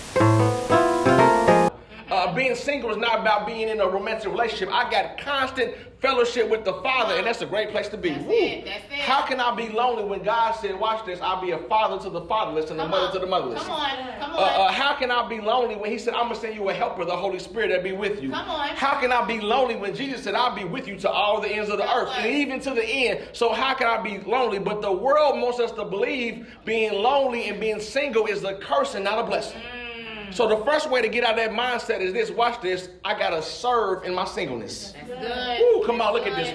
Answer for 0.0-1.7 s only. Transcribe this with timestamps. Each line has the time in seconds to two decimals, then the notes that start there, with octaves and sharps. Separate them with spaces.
0.16 A2 C5
0.39 B3
0.70 B3 E4 F4
1.06 C3 F4
1.18 A3 A#3 A#4
1.48 F3 G#3 D#5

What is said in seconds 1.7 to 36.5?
Mm-hmm. Uh, being single is not about being in a romantic relationship. I got constant fellowship with the Father, and that's a great place to be. That's it. That's it. How can I be lonely when God said, "Watch this"? I'll be a father to the fatherless and a mother on. to the motherless. Come on. Come Uh, on. uh, how can I be lonely when he said, I'm going to send you a helper, the Holy Spirit that be with you? Come on. How can I be lonely when Jesus said, I'll be with you to all the ends of the Come earth on. and even to the end? So how can I be lonely? But the world wants us to believe being lonely and being single is a curse and not a blessing. Mm. So the first way to get out of that mindset is this. Watch this. I got to serve in my singleness. That's good. Woo, come on, look at this.